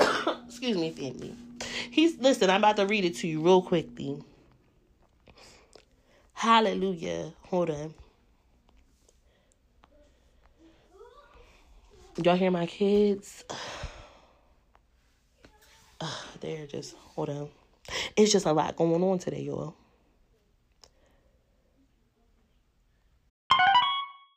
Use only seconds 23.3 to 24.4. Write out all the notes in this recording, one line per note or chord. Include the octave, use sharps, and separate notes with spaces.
C6
F#5
G5
B5
C#6